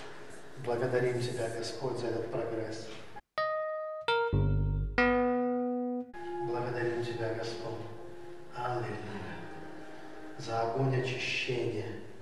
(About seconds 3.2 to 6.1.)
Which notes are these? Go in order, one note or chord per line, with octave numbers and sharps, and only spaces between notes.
D#5
A#4
G1
B3